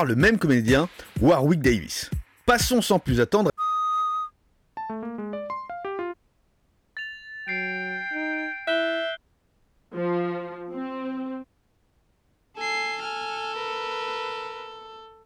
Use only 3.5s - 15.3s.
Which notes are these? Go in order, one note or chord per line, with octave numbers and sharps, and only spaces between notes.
D#6
A5
A3
A#3
G#3
D5
C6
F5
G4
F4
A6 F7
F#3 G5 A6 C7 D7
D#4
E4 E5 F#6 G6 G7
F3
C4
A4 G#5 C7
G#5 F6
A#4 B4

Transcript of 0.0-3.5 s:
le même comédien, Warwick Davis. Passons sans plus attendre